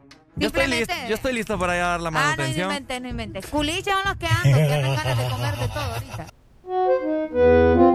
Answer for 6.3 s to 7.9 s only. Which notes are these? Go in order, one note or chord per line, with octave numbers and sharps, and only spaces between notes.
F#4
C5
D#4
E2 B3 B4
C4 F4